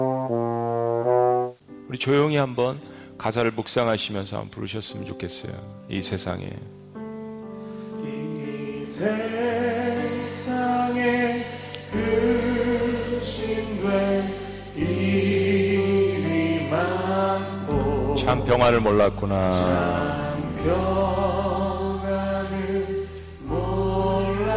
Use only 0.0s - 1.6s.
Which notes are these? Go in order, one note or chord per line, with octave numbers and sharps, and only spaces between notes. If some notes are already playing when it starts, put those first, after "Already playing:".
Already playing: C3
A#2
B2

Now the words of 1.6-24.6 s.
우리 조용히 한번 가사를 묵상하시면서 한번 부르셨으면 좋겠어요. 이 세상에. 이 세상에 근심된 일이 많고 참 평안을 몰랐구나. 참 평